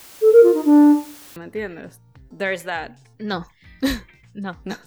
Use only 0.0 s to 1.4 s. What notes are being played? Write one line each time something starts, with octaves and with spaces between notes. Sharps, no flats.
A4
A#4
F4
D#4
D4